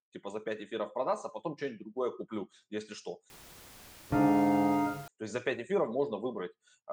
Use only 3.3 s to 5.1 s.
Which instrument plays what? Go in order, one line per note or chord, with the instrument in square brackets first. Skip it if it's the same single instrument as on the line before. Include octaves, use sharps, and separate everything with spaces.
[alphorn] G#2 [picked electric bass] D3 [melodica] D#4 F5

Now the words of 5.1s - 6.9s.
То есть за 5 эфиров можно выбрать